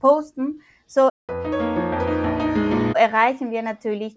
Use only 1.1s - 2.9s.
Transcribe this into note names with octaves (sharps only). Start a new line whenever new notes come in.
F2 B4
D#4
C#5
A#3
F3 C#5
F2
B4
D#4
A#1
D#4
G#3
A#2